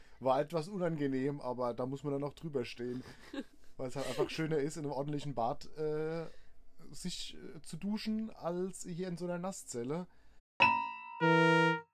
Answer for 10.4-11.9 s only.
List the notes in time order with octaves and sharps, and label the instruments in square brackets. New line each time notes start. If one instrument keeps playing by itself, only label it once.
[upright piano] A#5 B5 E7
[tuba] E3 [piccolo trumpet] A#4